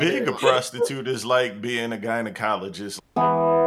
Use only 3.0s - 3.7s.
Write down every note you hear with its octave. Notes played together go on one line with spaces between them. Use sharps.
E3 B3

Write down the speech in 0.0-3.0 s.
Being very a prostitute is like being a gynecologist.